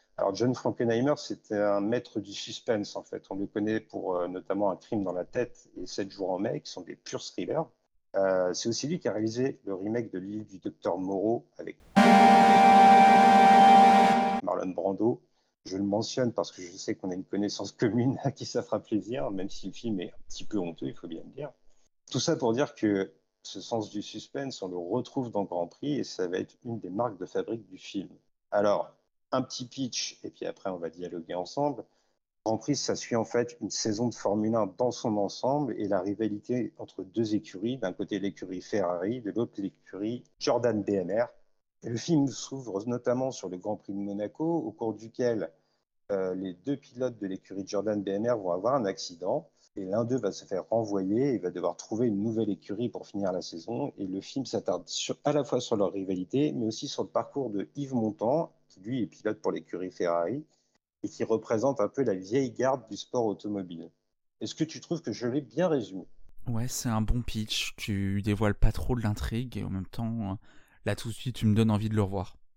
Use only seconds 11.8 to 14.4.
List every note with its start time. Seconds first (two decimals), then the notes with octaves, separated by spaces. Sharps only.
11.97 G3 G#3 A#3 G5